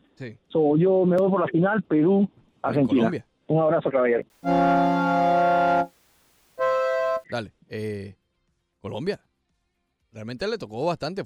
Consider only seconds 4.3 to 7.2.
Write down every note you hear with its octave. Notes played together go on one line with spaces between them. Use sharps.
F3 C#4 F5
C5 E5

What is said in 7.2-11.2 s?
Dale. Eh, Colombia. Realmente le tocó bastante.